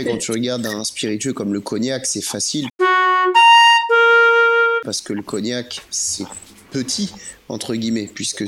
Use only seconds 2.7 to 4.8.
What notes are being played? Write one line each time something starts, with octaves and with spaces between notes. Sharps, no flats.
F#4
A#5
A#4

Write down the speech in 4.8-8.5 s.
parce que le cognac, c'est petit entre guillemets puisque